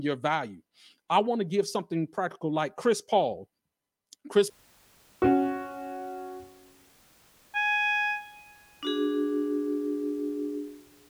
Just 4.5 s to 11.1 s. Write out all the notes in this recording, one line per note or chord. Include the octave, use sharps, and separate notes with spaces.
C#4 F#4
G#5
D4 F#4 G#4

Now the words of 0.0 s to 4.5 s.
your value. I want to give something practical like Chris Paul. Chris